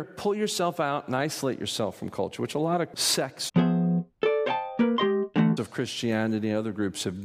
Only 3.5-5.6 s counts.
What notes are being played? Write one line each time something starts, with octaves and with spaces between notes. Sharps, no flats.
F3 B3 G#4 C5 E5
A4 D5
C5 C#5 D#5 F5 G5 A5
A#3 A#4 B4
G#3 G4 D#5 C6
D3 E3 A3 F#4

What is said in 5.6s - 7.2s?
of Christianity and other groups have